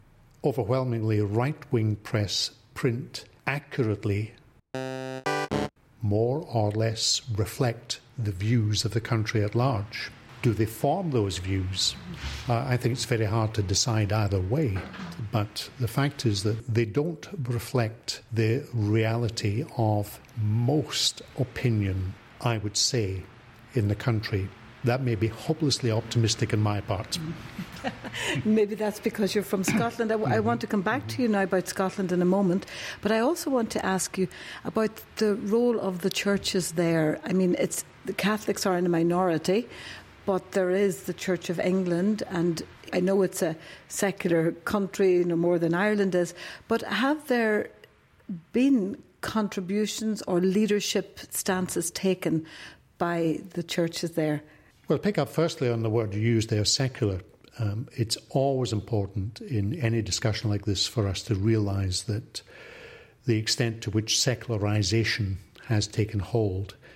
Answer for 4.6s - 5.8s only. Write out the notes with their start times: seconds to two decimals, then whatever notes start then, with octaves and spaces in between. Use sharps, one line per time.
4.74 C3
5.26 D3 G4 B4
5.51 C#2 G#2 D3